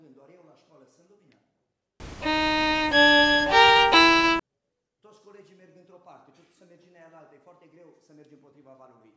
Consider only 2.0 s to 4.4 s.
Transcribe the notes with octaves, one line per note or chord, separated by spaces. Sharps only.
D#4
D4 G#6
G4 A#4
E4